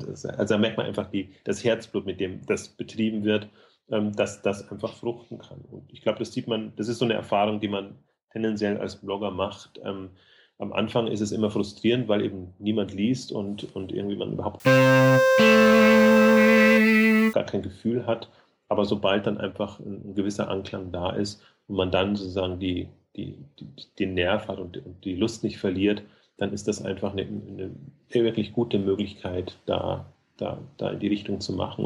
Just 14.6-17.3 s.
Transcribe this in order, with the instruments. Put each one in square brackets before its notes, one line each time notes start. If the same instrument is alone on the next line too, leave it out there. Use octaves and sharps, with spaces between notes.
[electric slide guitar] C3 [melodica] C5
[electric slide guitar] A3